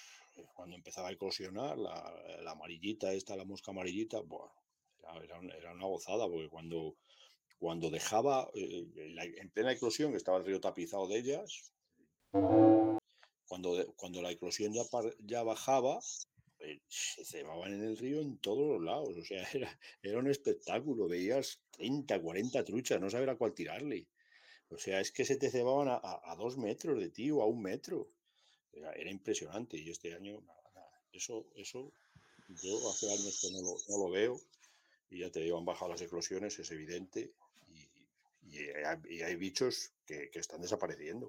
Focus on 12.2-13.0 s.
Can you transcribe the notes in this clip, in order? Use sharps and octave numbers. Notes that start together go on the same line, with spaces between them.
G2
F#2
A2